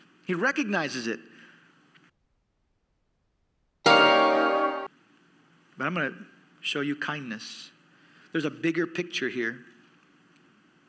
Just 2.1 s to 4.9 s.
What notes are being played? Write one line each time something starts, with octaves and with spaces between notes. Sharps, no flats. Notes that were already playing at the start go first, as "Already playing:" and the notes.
A#3 C#4 D#4 G4 A#4 C#5 D5 F5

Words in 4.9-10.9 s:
But I'm going to show you kindness. There's a bigger picture here.